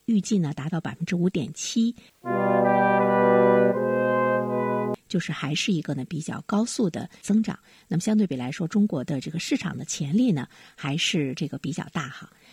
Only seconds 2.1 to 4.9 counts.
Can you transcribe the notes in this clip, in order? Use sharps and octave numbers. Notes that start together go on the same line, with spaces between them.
B2 G3 F4
G4
B4
B2 G#3 C5
B4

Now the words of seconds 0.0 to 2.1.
预计呢达到百分之五点七，